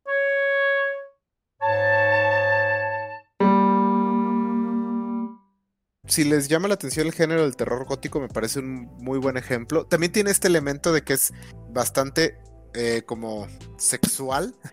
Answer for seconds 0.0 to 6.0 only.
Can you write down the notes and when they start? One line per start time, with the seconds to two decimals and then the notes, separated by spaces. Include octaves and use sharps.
0.08 C#5
1.62 G#2 C#5 A5
3.40 G3 A#3